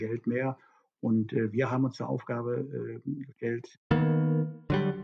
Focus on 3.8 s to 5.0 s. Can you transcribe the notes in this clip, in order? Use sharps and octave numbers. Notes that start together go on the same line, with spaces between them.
D#3 A#3 B3
D3 F#3 G3